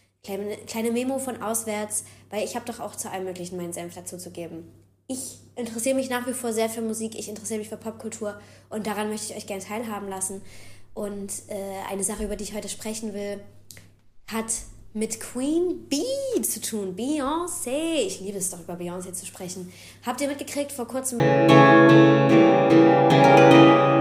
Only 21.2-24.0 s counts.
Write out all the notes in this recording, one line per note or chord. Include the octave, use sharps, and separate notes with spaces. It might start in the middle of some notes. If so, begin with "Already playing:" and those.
Already playing: C#3 E3 A3
C#3 E3 A3 C#5
C#3 E3 A3
C#3 E3 G3 A#3
C#3 E3 G3 A#3
C#3 E3 G3 A#3 G#4
A#4
B4
C#3 E3 G3 A#3 D#5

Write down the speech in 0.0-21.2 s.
Kleine, kleine Memo von auswärts, weil ich habe doch auch zu allem Möglichen meinen Senf dazu zu geben. Ich interessiere mich nach wie vor sehr für Musik, ich interessiere mich für Popkultur und daran möchte ich euch gerne teilhaben lassen. Und äh, eine Sache, über die ich heute sprechen will, hat mit Queen Bee zu tun. Beyoncé. Ich liebe es doch, über Beyoncé zu sprechen. Habt ihr mitgekriegt, vor kurzem